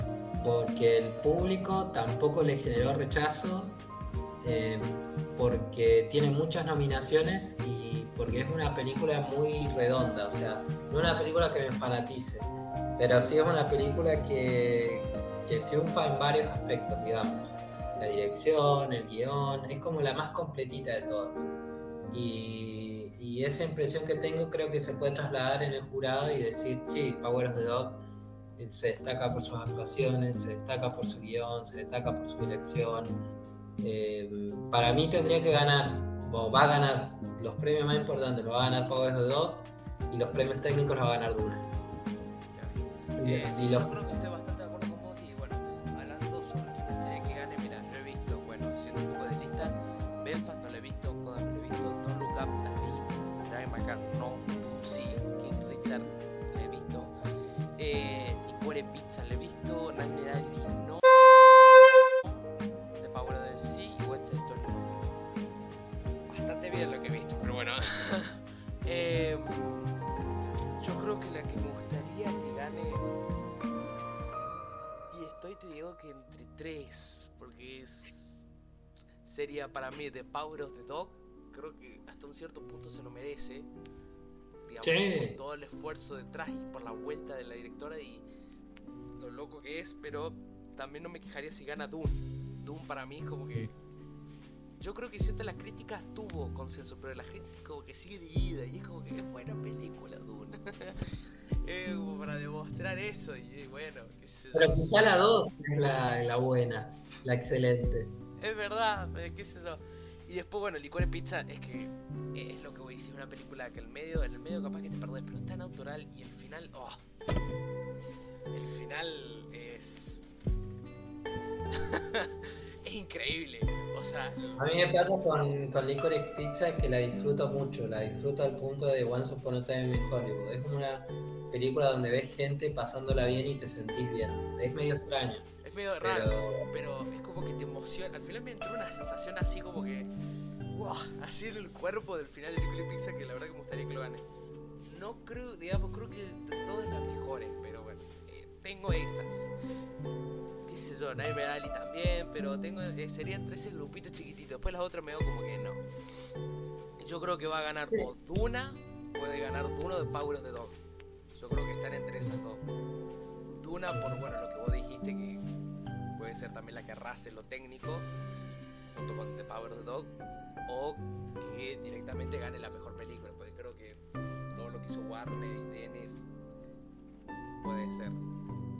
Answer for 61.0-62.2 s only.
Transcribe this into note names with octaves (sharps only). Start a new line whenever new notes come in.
C5